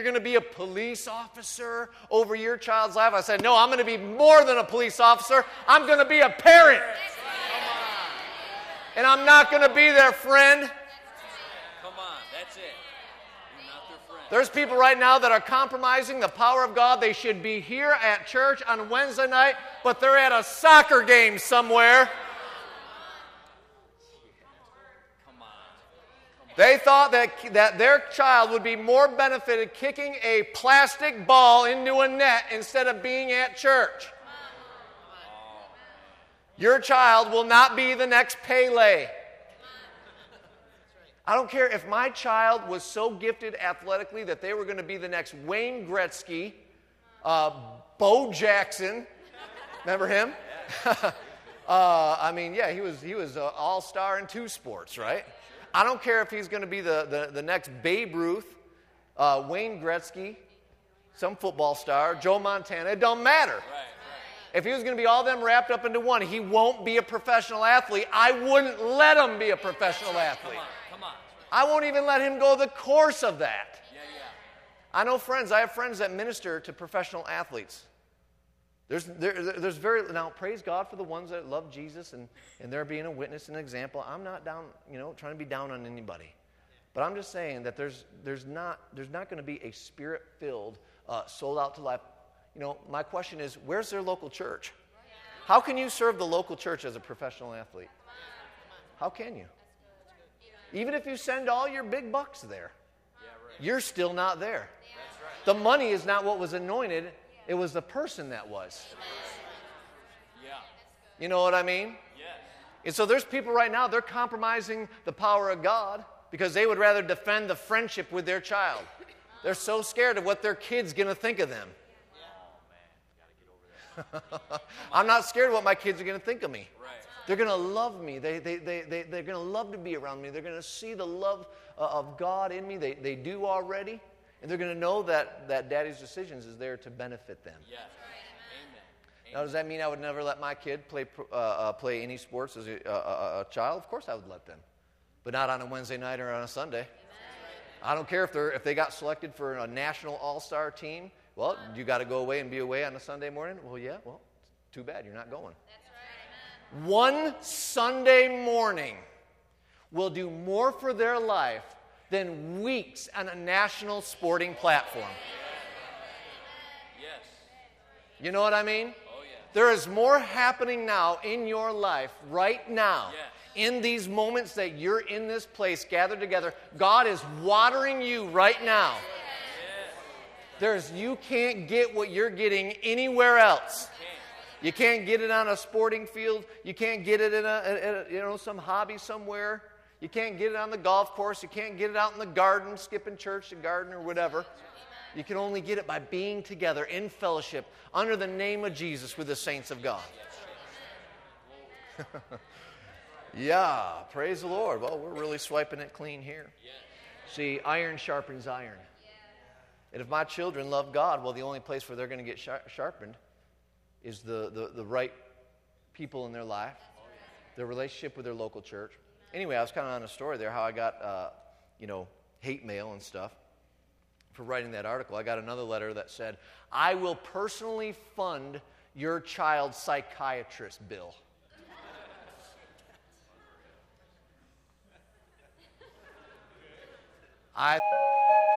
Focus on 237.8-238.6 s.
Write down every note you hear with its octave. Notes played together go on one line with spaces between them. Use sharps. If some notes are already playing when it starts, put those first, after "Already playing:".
Already playing: D#5 G#5
C#5
D#5